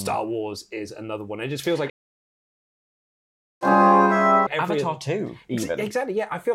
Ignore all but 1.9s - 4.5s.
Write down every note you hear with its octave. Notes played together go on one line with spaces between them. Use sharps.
G3 C#4 F4 G#4 C5
E5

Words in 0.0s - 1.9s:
Star Wars is another one. It just feels like